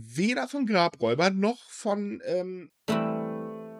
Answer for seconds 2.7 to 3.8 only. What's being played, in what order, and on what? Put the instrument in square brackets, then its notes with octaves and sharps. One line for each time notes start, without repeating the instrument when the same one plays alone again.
[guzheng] E3 G3 C4 E4 [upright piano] A3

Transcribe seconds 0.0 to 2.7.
weder von Grabräubern noch von ähm,